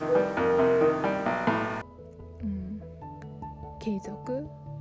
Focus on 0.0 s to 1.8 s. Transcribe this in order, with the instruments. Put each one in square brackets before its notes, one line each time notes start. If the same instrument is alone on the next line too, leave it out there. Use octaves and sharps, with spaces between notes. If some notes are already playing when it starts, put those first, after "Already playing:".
Already playing: [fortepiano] F2 C3 D#3
[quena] B4
[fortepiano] G3
[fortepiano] F2 [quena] A#4
[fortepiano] C3
D#3
G3
B1
A2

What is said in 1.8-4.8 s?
うん、継続